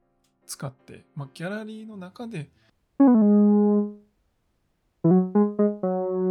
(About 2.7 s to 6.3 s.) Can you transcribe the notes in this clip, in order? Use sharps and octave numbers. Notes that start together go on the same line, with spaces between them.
C#4
B3
A3
G#3
E3
F#3
G#3
G#3
F#3